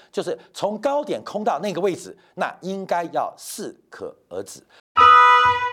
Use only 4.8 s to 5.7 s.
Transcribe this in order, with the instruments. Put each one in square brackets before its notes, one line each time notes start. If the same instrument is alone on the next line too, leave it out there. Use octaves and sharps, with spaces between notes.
[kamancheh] B4 [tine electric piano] D#6 E6